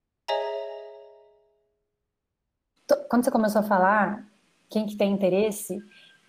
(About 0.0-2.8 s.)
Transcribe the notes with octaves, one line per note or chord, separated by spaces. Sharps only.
G#4 C#5 D#5 E5 G#5 A#5